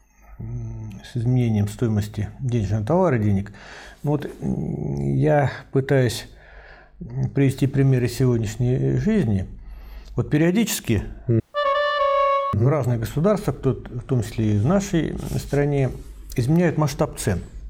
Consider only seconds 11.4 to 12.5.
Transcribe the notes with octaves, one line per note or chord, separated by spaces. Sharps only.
D5
C#5
D5
C#5